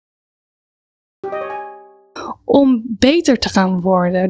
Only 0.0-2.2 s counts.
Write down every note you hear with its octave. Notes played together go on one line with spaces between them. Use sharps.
G4
D#5
C#5
G#5